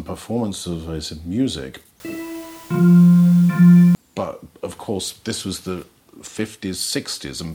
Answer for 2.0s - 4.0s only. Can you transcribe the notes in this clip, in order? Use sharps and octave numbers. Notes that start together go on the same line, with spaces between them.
E4
F3
F3 A6 D7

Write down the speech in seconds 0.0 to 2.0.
performances of his music.